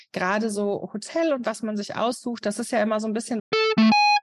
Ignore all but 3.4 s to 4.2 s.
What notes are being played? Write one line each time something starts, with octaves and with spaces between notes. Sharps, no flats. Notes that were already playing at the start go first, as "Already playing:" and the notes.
A4
A3
G#5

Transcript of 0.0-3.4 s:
gerade so Hotel und was man sich aussucht, das ist ja immer so ein bisschen,